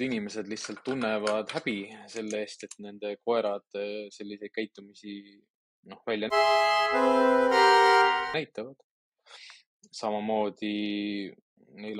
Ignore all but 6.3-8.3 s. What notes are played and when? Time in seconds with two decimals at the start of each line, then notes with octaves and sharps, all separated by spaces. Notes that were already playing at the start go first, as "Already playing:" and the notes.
6.31 G#4 E5 C6
6.93 C4 B4
7.51 G4 A#4 F#5 A#5 C6 F6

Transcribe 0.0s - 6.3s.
inimesed lihtsalt tunnevad häbi selle eest, et nende koerad eh, selliseid käitumisi noh, välja